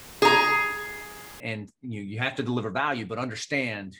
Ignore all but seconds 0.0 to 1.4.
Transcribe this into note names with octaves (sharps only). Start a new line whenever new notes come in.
G#4 A#5